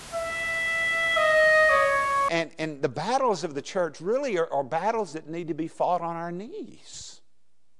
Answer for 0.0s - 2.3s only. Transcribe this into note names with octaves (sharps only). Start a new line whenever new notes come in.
E5
D#5
C#5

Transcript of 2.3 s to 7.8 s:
and, and the battles of the church really are, are battles that need to be fought on our knees.